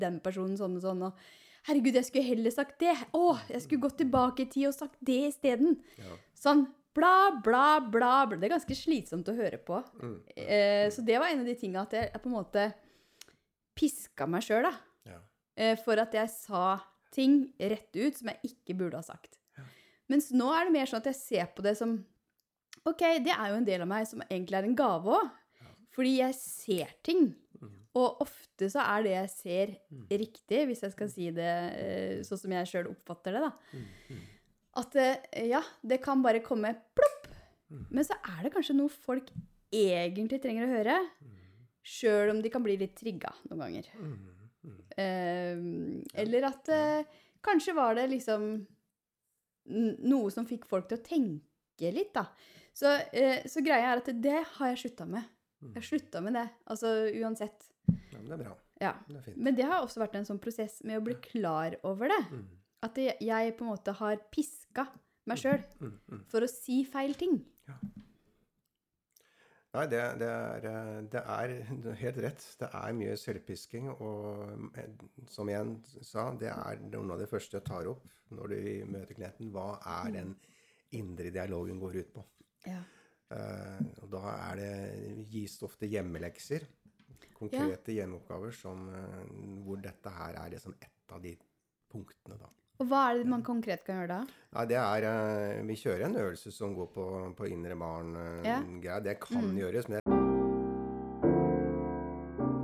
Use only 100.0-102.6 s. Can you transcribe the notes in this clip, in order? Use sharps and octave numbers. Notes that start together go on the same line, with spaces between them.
C2 C3 A#3 G4
D2 D3 F3 C4 A#4
C3 A#3 D4 G4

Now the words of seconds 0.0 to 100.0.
den personen sånn og sånn. og Herregud, jeg skulle heller sagt det. Å, jeg skulle gått tilbake i tid og sagt det isteden. Sånn bla, bla, bla, bla. Det er ganske slitsomt å høre på. Eh, så det var en av de tinga at jeg, jeg på en måte piska meg sjøl, da. Ja. Eh, for at jeg sa ting rett ut som jeg ikke burde ha sagt. Mens nå er det mer sånn at jeg ser på det som Ok, det er jo en del av meg som egentlig er en gave òg. Fordi jeg ser ting. Og ofte så er det jeg ser, riktig, hvis jeg skal si det eh, sånn som jeg sjøl oppfatter det, da. At eh, ja, det kan bare komme plopp. Men så er det kanskje noe folk egentlig trenger å høre. Sjøl om de kan bli litt trigga noen ganger. Eh, eller at eh, kanskje var det liksom noe som fikk folk til å tenke litt, da. Så, eh, så greia er at det har jeg slutta med. Jeg har slutta med det. Altså uansett. ja, men det er bra. Ja. Det er fint. Men det har også vært en sånn prosess med å bli klar over det. At jeg på en måte har piska meg sjøl for å si feil ting. Nei, det, det, er, det er helt rett. Det er mye selvpisking. Og eh, som jeg sa, det er noe av det første jeg tar opp når du møter klienten. Hva er den indre dialogen går ut på? Ja. Eh, og da er det, gis det ofte hjemmelekser. Konkrete hjemmeoppgaver som, eh, hvor dette her er liksom ett av de punktene. da. Og hva er det man konkret kan gjøre da? Ja, det er, eh, Vi kjører en øvelse som går på, på indre Ja. barn-greier. Det kan gjøres, men